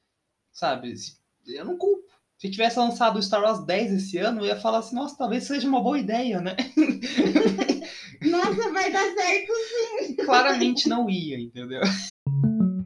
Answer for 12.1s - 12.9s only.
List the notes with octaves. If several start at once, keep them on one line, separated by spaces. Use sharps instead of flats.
C#3
A3
F#3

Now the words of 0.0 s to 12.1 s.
Sabe? Eu não culpo. Se tivesse lançado o Star Wars 10 esse ano, eu ia falar assim, nossa, talvez seja uma boa ideia, né? Nossa, vai dar certo sim. Claramente não ia, entendeu?